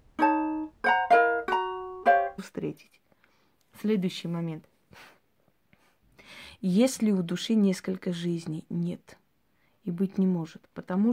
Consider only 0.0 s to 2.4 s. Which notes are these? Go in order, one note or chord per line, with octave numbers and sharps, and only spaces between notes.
D#4 C#5 A5
C5 F#5 A#5
E4 A#4 D#5 F5
F#4 A#5
G4 C5 C#5 F5